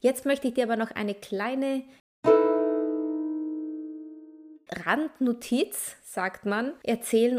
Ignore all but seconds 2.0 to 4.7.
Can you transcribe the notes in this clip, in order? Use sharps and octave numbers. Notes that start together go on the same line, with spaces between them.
D#4 E4 A4 B4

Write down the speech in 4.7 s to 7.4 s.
Randnotiz, sagt man, erzählen.